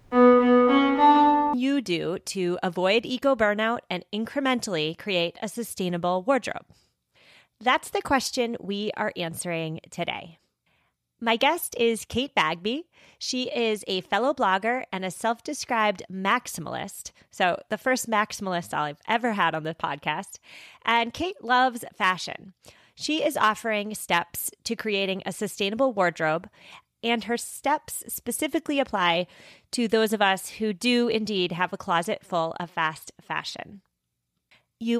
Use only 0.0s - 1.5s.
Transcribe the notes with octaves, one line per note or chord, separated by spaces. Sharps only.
B3
B3
C#4
D4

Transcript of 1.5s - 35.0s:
you do to avoid eco burnout and incrementally create a sustainable wardrobe? That's the question we are answering today. My guest is Kate Bagby. She is a fellow blogger and a self described maximalist. So, the first maximalist I've ever had on the podcast. And Kate loves fashion. She is offering steps to creating a sustainable wardrobe, and her steps specifically apply to those of us who do indeed have a closet full of fast fashion. You